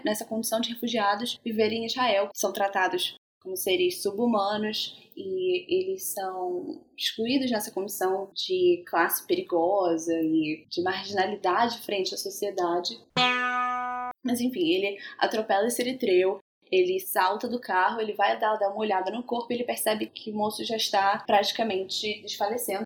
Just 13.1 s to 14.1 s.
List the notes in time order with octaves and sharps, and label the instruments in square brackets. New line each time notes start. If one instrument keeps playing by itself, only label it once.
[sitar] B3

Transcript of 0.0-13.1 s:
nessa condição de refugiados, viver em Israel. São tratados como seres subhumanos e eles são excluídos nessa condição de classe perigosa e de marginalidade frente à sociedade.